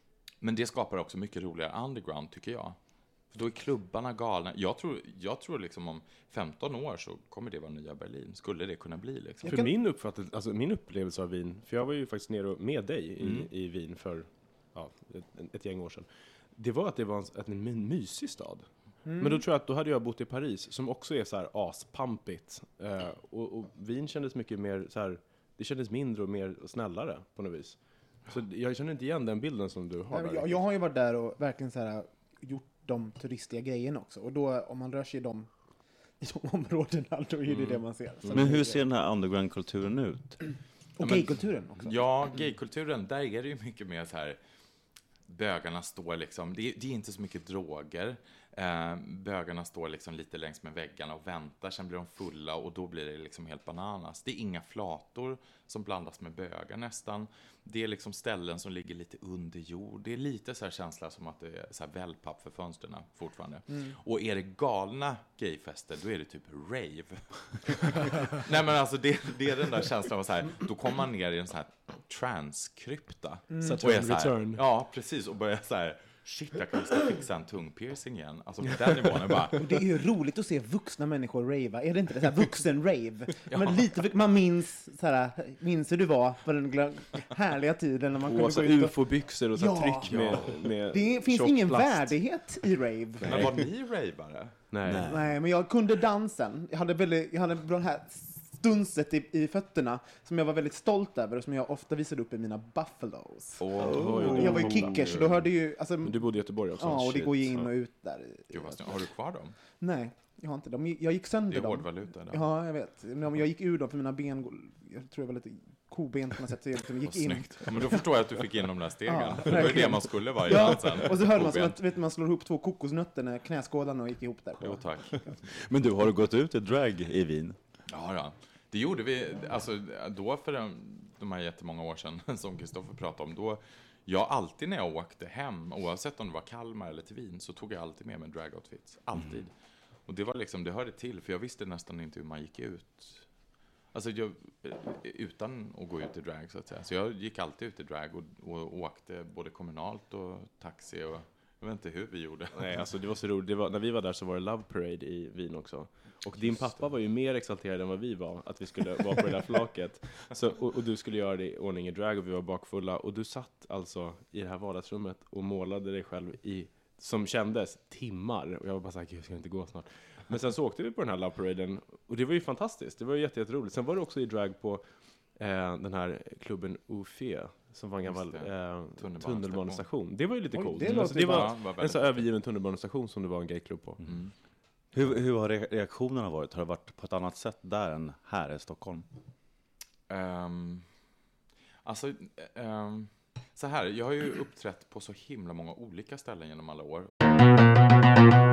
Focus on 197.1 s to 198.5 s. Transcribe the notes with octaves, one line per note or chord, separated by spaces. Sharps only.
D#2 D#3
B2
A#2
B2
B2
B2
A#2
B2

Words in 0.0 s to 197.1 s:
Men det skapar också mycket roligare underground tycker jag. För då är klubbarna galna. Jag tror, jag tror liksom om 15 år så kommer det vara nya Berlin. Skulle det kunna bli liksom. För min, uppfattning, alltså min upplevelse av Wien, för jag var ju faktiskt nere och- med dig i, i Wien för ja, ett, ett gäng år sedan. Det var att det var en, en my- mysig stad. Men då tror jag att då hade jag bott i Paris, som också är så här aspampigt. Eh, och, och Wien kändes mycket mer så här, det kändes mindre och mer och snällare på något vis. Så jag känner inte igen den bilden som du har Nej, jag, jag har ju varit där och verkligen så här, gjort de turistiga grejerna också. Och då, om man rör sig i de, i de områdena, då är det det man ser. Så Men hur ser den här underground-kulturen ut? Och gaykulturen också. Ja, gaykulturen, där är det ju mycket mer så här bögarna står liksom, det är, det är inte så mycket droger. Eh, bögarna står liksom lite längs med väggarna och väntar, sen blir de fulla och då blir det liksom helt bananas. Det är inga flator som blandas med bögar nästan. Det är liksom ställen som ligger lite under jord. Det är lite så här känsla som att det är så här wellpapp för fönstren fortfarande. Och är det galna gayfester, då är det typ rave. Nej men alltså det, det är den där känslan av så här, då kommer man ner i en sån här transkrypta. Saturn Och är så här. Ja, precis. Och börjar så här, shit jag kanske ska fixa en tungpiercing igen. Alltså på den nivån är bara, det är ju roligt att se vuxna människor rava, är det inte det? Så här, vuxen-rave. Men lite, man minns, så här, minns hur det var på den härliga tiden när man kunde gå ut och... ufo-byxor och så här Ja. tryck med, med Det finns ingen plast. värdighet i rave. men var ni ravare? Nej. Nej, men jag kunde dansen. Jag hade, väldigt, jag hade det här stunset i, i fötterna som jag var väldigt stolt över och som jag ofta visade upp i mina buffalos. Oh, Jag var ju kickers, då hörde ju... Alltså, Men du bodde i Göteborg också? ja, och det går ju in och ut där. Gud, har du kvar dem? Nej, jag har inte dem. Jag gick sönder Det är dem. hårdvaluta. Där. Ja, jag vet. Jag gick ur dem för mina ben, jag tror jag var lite koben på något sätt, så jag liksom gick in. Snyggt. Ja, men då förstår jag att du fick in de där stegen. Ja, det var ju det man skulle vara i Ja, dansen. och så hörde man som att vet, man slår ihop två kokosnötter när knäskålarna gick ihop där. Jo, tack. Men du, har du gått ut i drag i Wien? Ja, ja. Det gjorde vi, alltså då för de, de här jättemånga år sedan som Kristoffer pratade om, då, jag alltid när jag åkte hem, oavsett om det var Kalmar eller till Wien, så tog jag alltid med mig dragoutfits. Alltid. Och det var liksom, det hörde till, för jag visste nästan inte hur man gick ut. Alltså jag, utan att gå ut i drag så att säga. Så jag gick alltid ut i drag och, och åkte både kommunalt och taxi och jag vet inte hur vi gjorde. Nej, alltså det var så roligt. Var, när vi var där så var det Love Parade i Wien också. Och din pappa var ju mer exalterad än vad vi var, att vi skulle vara på det där flaket. Så, och, och du skulle göra det i ordning i drag och vi var bakfulla. Och du satt alltså i det här vardagsrummet och målade dig själv i, som kändes, timmar. Och jag var bara såhär, gud, ska inte gå snart? Men sen så åkte vi på den här Love Paraden och det var ju fantastiskt. Det var ju jätte, jätteroligt. Sen var det också i drag på eh, den här klubben Ofe, som var en gammal det. eh, Tunnelbanestation. Det var ju lite Oj, coolt. det alltså, det var. Var en så övergiven tunnelbanestation som det var en gayklubb på. Hur, hur har re- reaktionerna varit? Har det varit på ett annat sätt där än här i Stockholm? Um, alltså, ehm, så här, jag har ju uppträtt på så himla många olika ställen genom alla år